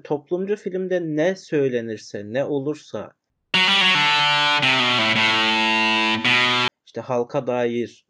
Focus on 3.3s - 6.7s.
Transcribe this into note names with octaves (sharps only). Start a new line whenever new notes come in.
F#3
G3
F#3
D3
C3
B2
A2
A2
B2